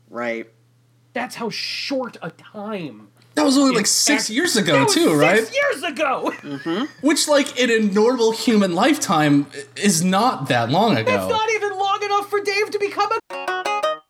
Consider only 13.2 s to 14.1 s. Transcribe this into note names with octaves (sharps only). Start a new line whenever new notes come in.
F#3 C#4
D#3 F#4
G#3 C#4 G#4
D#3 D#5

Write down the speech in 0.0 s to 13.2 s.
Right. That's how short a time. That was only like six act- years ago was too six right years ago. which like in a normal human lifetime is not that long ago That's not even long enough for Dave to become a